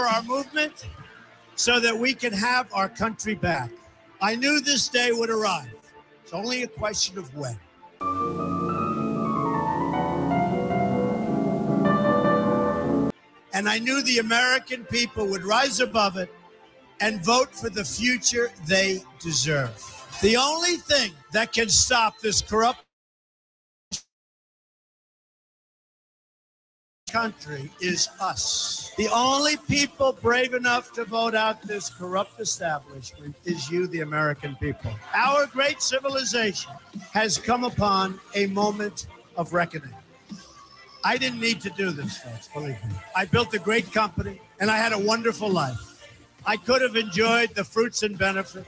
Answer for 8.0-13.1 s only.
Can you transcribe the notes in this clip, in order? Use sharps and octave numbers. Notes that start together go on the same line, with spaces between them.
F#2 D6
D3 F3 A#3
F#2 D#6
D3 F3 A#3
E6
D2 D#6
C#3 E3 A3
D2 D6
C#6
C#3 E3 A3 C6
A#5
E2 A5
A#5
C#3 F3
B5
E2 F#5
C#3 F3
C2 F5
B2 F#3 B3
C2 F5
B2 F#3 B3
D2
C#3 E3 G3
D2
C#3 E3 G3
C#2 D5
B2 F#3 B3 D4 D5
C#2 D5
B2 F#3 B3 D4
E2
C#3 F3 A3 C#4